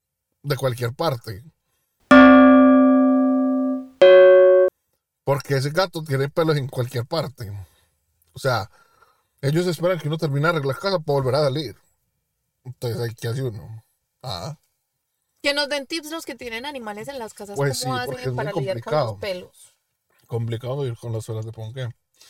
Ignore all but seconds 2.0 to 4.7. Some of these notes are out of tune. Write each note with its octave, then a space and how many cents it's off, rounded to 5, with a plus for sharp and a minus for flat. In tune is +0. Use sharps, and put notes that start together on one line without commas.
C4 +0 D5 +0 D6 +0
F#4 +0 C#5 +0